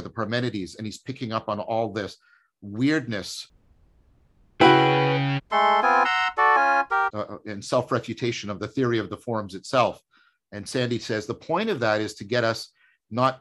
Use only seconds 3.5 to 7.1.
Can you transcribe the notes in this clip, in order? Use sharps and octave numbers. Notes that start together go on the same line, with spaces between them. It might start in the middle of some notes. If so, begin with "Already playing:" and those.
C#3 E4 F#4 G#4 B4 G5 B5
G#3 A3 A4 C6
B3 C4 F4 G#5
F#5 A#5 C6 E6
F#4 A4 D5
C#4 F4 G#5
G4 A#4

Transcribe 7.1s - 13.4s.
uh, and self-refutation of the theory of the forms itself. And Sandy says the point of that is to get us not